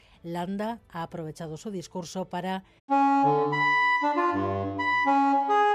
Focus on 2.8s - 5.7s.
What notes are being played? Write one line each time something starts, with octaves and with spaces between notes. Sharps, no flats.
C#4
D3
B5
D4
F4
G2
B5
C#4
G#4